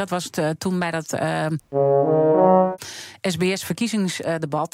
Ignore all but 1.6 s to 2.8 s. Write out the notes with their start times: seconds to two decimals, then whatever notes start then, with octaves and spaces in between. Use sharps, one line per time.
1.73 C#3
2.03 D#3
2.34 F#3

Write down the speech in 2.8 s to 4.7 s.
SBS-verkiezingsdebat.